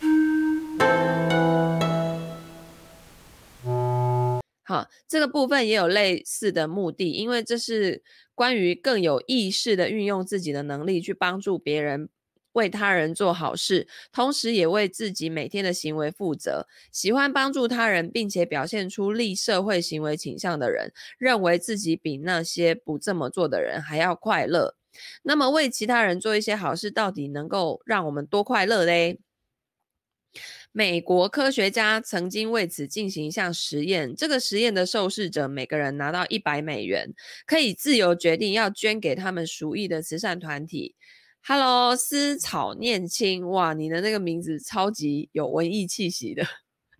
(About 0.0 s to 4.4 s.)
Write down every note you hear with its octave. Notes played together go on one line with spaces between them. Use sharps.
D#4
E3 C4 A4
F#5
E5
B2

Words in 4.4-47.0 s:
好，这个部分也有类似的目的，因为这是关于更有意识的运用自己的能力去帮助别人，为他人做好事，同时也为自己每天的行为负责。喜欢帮助他人，并且表现出利社会行为倾向的人，认为自己比那些不这么做的人还要快乐。那么，为其他人做一些好事，到底能够让我们多快乐嘞？美国科学家曾经为此进行一项实验，这个实验的受试者每个人拿到一百美元，可以自由决定要捐给他们属意的慈善团体。Hello，思草念青，哇，你的那个名字超级有文艺气息的。